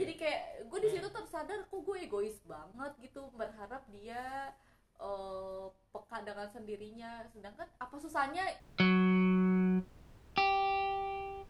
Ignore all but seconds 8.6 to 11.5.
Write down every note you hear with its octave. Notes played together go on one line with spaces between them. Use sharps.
F#3
G4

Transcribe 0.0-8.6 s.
jadi kayak gue di situ tersadar kok gue egois banget gitu berharap dia eh, peka dengan sendirinya. Sedangkan apa susahnya?